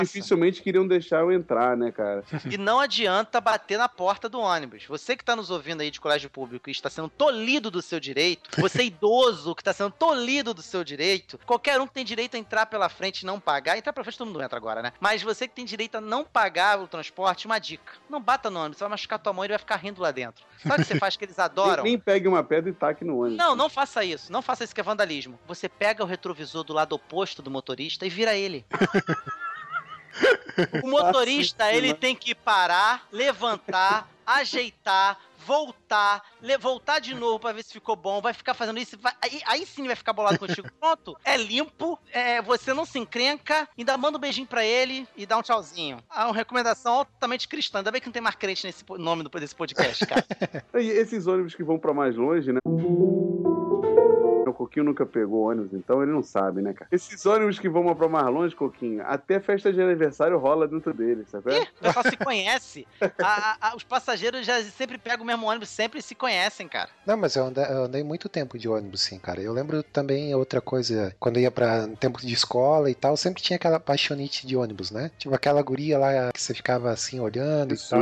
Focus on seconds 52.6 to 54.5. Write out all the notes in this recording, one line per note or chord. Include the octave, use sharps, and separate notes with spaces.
E3
F3
G3
E4
G4
A4
A#4
A4
F4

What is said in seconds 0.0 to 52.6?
dificilmente queriam deixar eu entrar, né, cara? E não adianta bater na porta do ônibus. Você que tá nos ouvindo aí de colégio público e está sendo tolhido do seu direito, você idoso que está sendo tolhido do seu direito, qualquer um que tem direito a entrar pela frente e não pagar, entrar pela frente todo mundo entra agora, né? Mas você que tem direito a não pagar o transporte, uma dica. Não bata no ônibus, você vai machucar tua mão e ele vai ficar rindo lá dentro. Sabe o que você faz que eles adoram? Nem, nem pegue uma pedra e taque no ônibus. Não, não faça isso. Não faça isso que é vandalismo. Você pega o retrovisor do lado oposto do motorista e vira ele. O motorista, ele né? tem que parar, levantar, ajeitar, voltar, le- voltar de novo pra ver se ficou bom, vai ficar fazendo isso, vai- aí, aí sim vai ficar bolado contigo. Pronto, é limpo, é, você não se encrenca, ainda manda um beijinho pra ele e dá um tchauzinho. Ah, uma recomendação altamente cristã. Ainda bem que não tem mais crente nesse nome desse podcast, cara. E esses ônibus que vão pra mais longe, né?